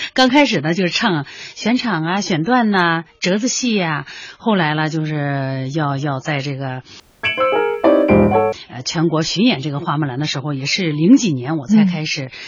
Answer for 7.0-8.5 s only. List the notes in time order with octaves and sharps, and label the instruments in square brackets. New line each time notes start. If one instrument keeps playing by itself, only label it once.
[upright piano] G#6 C#7 D7 E7 F#7
C5 E6
G#4 A#4
C4 D#4 E4 G4 C#5 D5
E1 G#2 F3 G4 C5 D7
A4 C#5 F#5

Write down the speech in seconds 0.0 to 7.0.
刚开始呢就是唱选场啊、选段呐、折子戏呀。后来了就是要要在这个